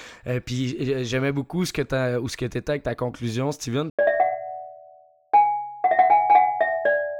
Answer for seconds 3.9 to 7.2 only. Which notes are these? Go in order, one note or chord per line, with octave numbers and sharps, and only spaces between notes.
D5
E5
F#5
G#5
F#5
E5
F#5
G#5
G#5
F#5
E5
D5